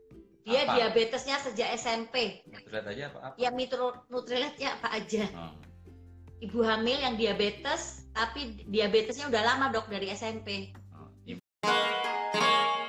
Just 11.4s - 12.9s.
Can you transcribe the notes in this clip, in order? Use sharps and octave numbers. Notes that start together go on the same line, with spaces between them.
G#3
A#3 B4 F#5 C#6
G#4 D#5 A#5
G#3
A#3 C#5 G#5 D#6